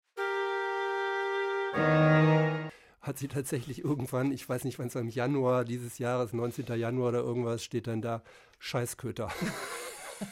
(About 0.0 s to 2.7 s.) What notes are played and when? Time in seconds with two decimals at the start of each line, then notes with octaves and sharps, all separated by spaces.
0.17 G4 A#4
1.73 E2 D#3 B3 A#4 C#5
2.19 E3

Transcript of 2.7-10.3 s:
hat sie tatsächlich irgendwann, ich weiß nicht wann es im Januar dieses Jahres, 19. Januar oder irgendwas, steht dann da Scheißköter.